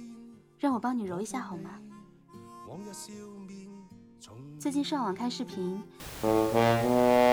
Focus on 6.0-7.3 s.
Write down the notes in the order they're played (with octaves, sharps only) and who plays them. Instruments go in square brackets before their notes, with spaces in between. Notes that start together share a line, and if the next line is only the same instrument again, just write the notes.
[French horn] A2
A#2
B2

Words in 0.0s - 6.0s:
让我帮你揉一下好吗？最近上网看视频，